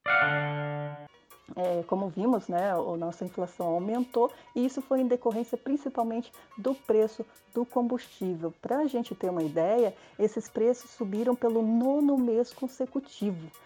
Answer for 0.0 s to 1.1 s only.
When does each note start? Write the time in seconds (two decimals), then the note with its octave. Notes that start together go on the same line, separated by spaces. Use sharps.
0.06 D5 F5 F#5
0.22 D3